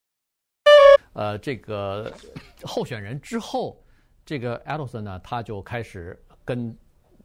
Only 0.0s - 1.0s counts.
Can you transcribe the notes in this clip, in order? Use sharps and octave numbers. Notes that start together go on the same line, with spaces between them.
D5
C#5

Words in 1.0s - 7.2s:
呃这个候选人之后，这个 Adelson 呢，他就开始跟